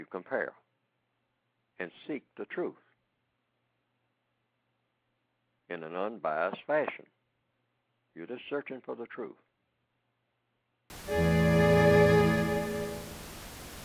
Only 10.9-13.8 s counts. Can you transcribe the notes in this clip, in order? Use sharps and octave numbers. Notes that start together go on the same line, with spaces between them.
E2 A2 E3 G#4 D5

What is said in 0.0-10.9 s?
you compare and seek the truth in an unbiased fashion. You're just searching for the truth.